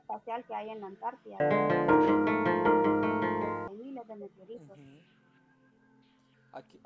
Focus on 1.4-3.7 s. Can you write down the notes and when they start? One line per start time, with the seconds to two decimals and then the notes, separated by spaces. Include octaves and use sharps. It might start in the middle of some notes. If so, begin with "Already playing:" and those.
Already playing: D3 F3 B3
1.51 G#3
1.70 F3
1.88 G#2 A#4
2.08 G#2
2.27 A3
2.46 F3
2.65 G#2 A#4
2.84 G#2
3.03 A3
3.22 F3
3.41 G#3